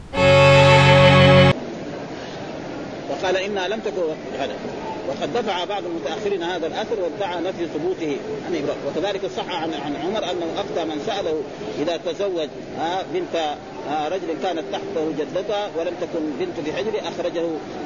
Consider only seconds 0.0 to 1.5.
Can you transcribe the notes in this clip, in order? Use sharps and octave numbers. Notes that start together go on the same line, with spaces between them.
F#2 C#3 F#3 C#4 A4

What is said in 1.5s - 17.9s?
وقال انها لم تكن هذا. وقد دفع بعض المتأخرين هذا الأثر وادعى نفي ثبوته عن إبراهيم وكذلك صح عن عن عمر أنه افتى من سأله إذا تزوج بنت رجل كانت تحته جدتها ولم تكن بنت في حجره أخرجه